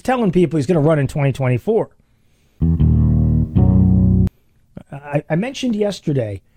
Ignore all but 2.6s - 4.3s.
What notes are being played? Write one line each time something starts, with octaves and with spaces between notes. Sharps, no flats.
E2
D#1 D#2
B1 F#2 A2 F#3